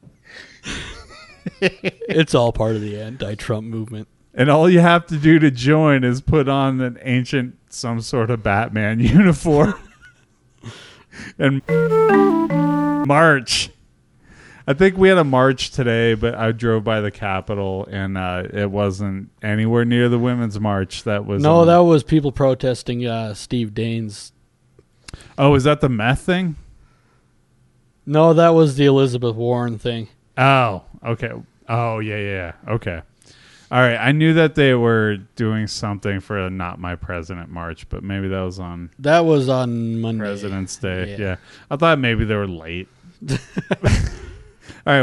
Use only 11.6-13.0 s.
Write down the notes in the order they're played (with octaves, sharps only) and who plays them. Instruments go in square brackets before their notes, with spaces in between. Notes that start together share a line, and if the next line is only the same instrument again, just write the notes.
[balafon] E3 [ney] A#4
[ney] A4
[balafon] A3 D4 [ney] G4
[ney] E4
[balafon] E3 [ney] D4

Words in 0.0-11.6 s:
it's all part of the anti-Trump movement. and all you have to do to join is put on an ancient some sort of batman uniform and